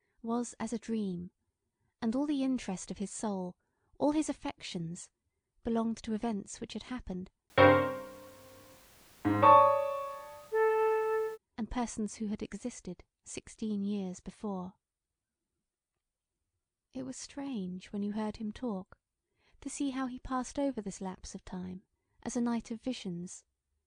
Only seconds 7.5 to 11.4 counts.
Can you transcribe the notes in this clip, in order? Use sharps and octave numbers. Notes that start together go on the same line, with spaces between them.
G2 C#3 C4 A#4 C5 C#6
G#2
C#5 D5 A5 C#6 D#6
A4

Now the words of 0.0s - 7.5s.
was as a dream, and all the interest of his soul, all his affections, belonged to events which had happened